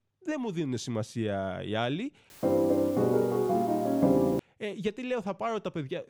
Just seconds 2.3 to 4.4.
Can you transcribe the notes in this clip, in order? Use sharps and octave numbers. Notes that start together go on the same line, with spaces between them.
G2 E3 G3 C4 D4
C4 D4
B2 G3 F#4 G#4
G#4 A#4
F#4 G#4
A#2 G3 F4 G4
D#4 F4
C#4 D#4
E2 C#3 E3 G3 C4 D4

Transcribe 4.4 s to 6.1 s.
Ε, γιατί λέω θα πάρω τα παιδιά.